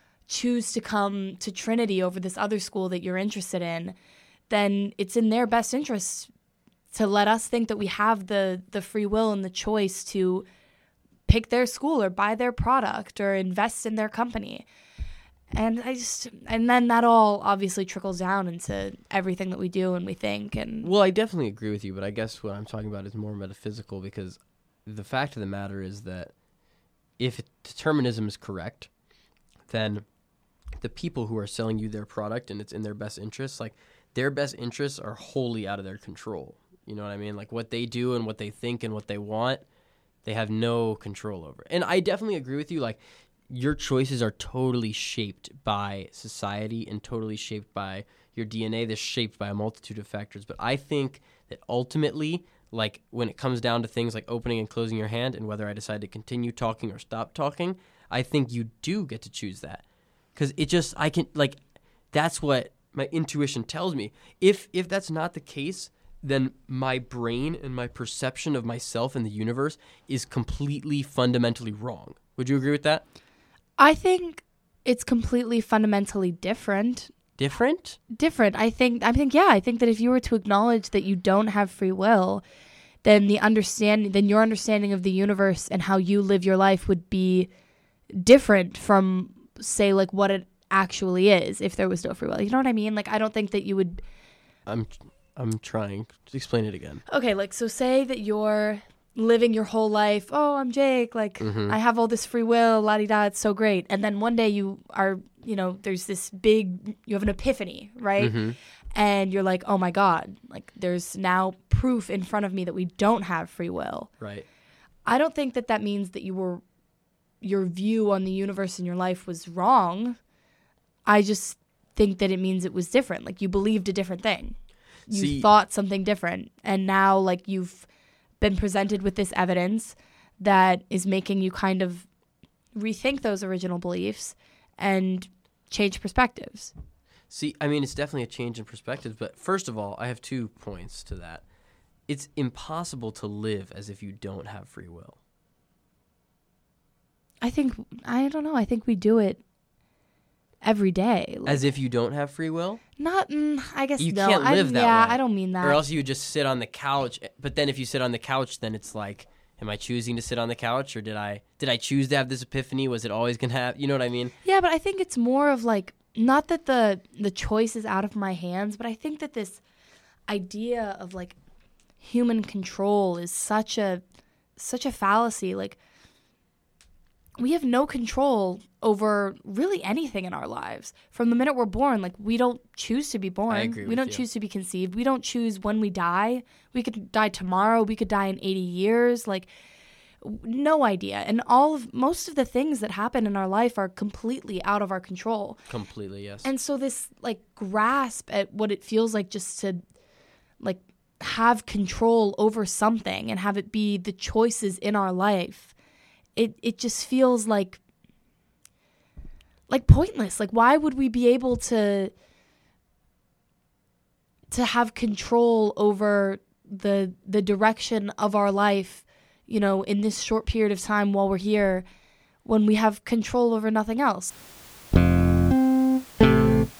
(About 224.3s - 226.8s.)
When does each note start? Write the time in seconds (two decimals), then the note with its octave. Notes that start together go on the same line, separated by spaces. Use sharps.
224.93 F1 F2
225.51 C4
226.21 A1 C3 A3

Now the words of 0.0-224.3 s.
choose to come to Trinity over this other school that you're interested in," then it's in their best interest to let us think that we have the the free will and the choice to pick their school or buy their product or invest in their company. And I just and then that all obviously trickles down into everything that we do and we think and well i definitely agree with you but i guess what i'm talking about is more metaphysical because the fact of the matter is that if determinism is correct then the people who are selling you their product and it's in their best interests, like their best interests are wholly out of their control. You know what I mean? Like what they do and what they think and what they want, they have no control over. And I definitely agree with you. Like your choices are totally shaped by society and totally shaped by your DNA. They're shaped by a multitude of factors. But I think that ultimately, like when it comes down to things like opening and closing your hand and whether I decide to continue talking or stop talking, I think you do get to choose that. Cause it just I can like that's what my intuition tells me. If if that's not the case, then my brain and my perception of myself and the universe is completely fundamentally wrong. Would you agree with that? I think it's completely fundamentally different. Different? Different. I think I think yeah, I think that if you were to acknowledge that you don't have free will, then the understanding then your understanding of the universe and how you live your life would be different from say like what it actually is if there was no free will. You know what I mean? Like I don't think that you would I'm I'm trying. Just explain it again. Okay, like so say that you're living your whole life, oh, I'm Jake, like Mm-hmm. I have all this free will, la di da, it's so great. And then one day you are you know, there's this big, you have an epiphany, right? Mm-hmm. And you're like, oh my God, like there's now proof in front of me that we don't have free will. Right. I don't think that that means that you were, your view on the universe and your life was wrong. I just think that it means it was different. Like you believed a different thing. You See- thought something different. And now, like, you've been presented with this evidence that is making you kind of rethink those original beliefs and change perspectives. See, I mean, it's definitely a change in perspective, but first of all, I have two points to that. It's impossible to live as if you don't have free will. I think, I don't know, I think we do it every day. Like, As if you don't have free will? not, mm, I guess You no. can't I- live that yeah, way. I don't mean that. Or else you would just sit on the couch. But then if you sit on the couch, then it's like, am I choosing to sit on the couch or did I did I choose to have this epiphany? Was it always gonna have you know what I mean? Yeah, but I think it's more of like not that the the choice is out of my hands, but I think that this idea of like human control is such a such a fallacy. Like we have no control over really anything in our lives. From the minute we're born, like we don't choose to be born. we don't you. choose to be conceived. We don't choose when we die. We could die tomorrow. We could die in 80 years. Like no idea. And all of most of the things that happen in our life are completely out of our control. Completely, yes. And so this like grasp at what it feels like just to like have control over something and have it be the choices in our life. It it just feels like like pointless. Like why would we be able to to have control over the the direction of our life, you know, in this short period of time while we're here when we have control over nothing else?